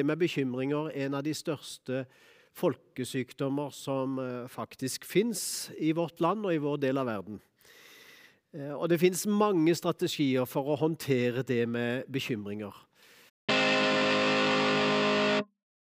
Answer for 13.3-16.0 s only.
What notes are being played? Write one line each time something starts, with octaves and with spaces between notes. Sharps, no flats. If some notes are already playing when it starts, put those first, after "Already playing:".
G#3 C4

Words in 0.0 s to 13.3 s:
med bekymringer en av de største folkesykdommer som uh, faktisk fins i vårt land og i vår del av verden. Eh, og det finnes mange strategier for å håndtere det med bekymringer.